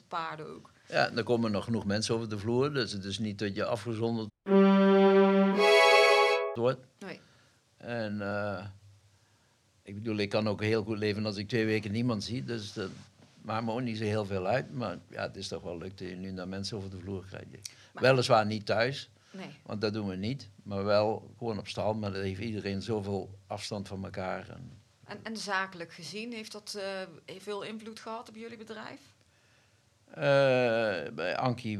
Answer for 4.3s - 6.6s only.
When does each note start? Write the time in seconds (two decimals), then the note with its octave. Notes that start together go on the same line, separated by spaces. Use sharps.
4.49 G3
5.57 G#4 B4 C#5 E5 G#5 C#6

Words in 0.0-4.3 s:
de paarden ook. Ja, en er komen nog genoeg mensen over de vloer, dus het is niet dat je afgezonderd